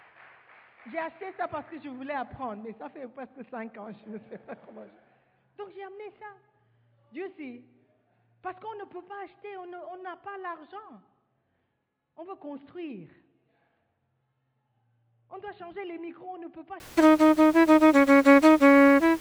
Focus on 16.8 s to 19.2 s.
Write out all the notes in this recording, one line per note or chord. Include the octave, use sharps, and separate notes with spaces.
E4
D#4
D#4
D#4
E4
D#4
D#4
C#4
C#4
C#4
D#4
C#4
E4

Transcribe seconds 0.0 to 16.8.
J'ai acheté ça parce que je voulais apprendre, mais ça fait presque cinq ans, je ne sais pas comment. Donc j'ai amené ça. Dieu sait. Parce qu'on ne peut pas acheter, on n'a pas l'argent. On veut construire. On doit changer les micros, on ne peut pas